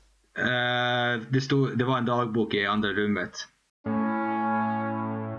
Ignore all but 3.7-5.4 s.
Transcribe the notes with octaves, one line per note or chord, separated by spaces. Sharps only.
A2 C#4